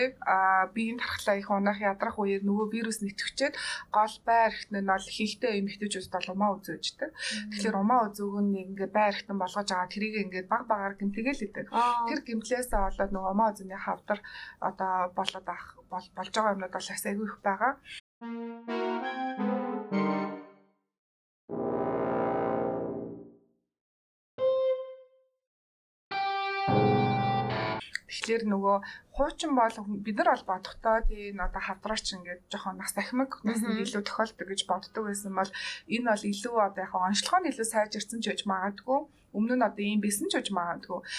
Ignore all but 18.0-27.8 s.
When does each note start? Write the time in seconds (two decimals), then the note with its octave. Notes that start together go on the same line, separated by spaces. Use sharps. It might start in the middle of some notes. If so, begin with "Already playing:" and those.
18.21 A#3
18.67 A#3 E4 F#4 A#4
19.00 C4 G5 G#6
19.37 G#3 B3 C4 A4
19.90 D3 G3 D#4 A#4 C6 C#7
21.50 A#1 D#2 C3
24.39 C5
26.12 G4 G5
26.68 G1 G#2 B2
27.50 F#2 A2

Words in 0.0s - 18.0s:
а биеийн тархлаа их унах ядрах үеэр нөгөө вирус нэтгэвчээд гол байр ихтэн нь бол хийхтэй эмэгтэйчүүд бол умаа үзөөждөг. Тэгэхээр умаа үзөөгөн нэг ингээ байр ихтэн болгож байгаа тэрийг ингээ баг багаар гэмтэгээл идэг. Тэр гимтлээсээ болоод нөгөө умаа үзэний хавдар одоо болоод ах бол болж байгаа юмнууд бол бас айгүй их байгаа.